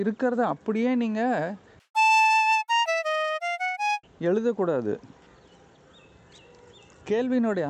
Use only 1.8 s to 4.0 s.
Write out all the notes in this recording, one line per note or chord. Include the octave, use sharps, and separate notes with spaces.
A5
A#5
E5
D#5
F5
F#5
G#5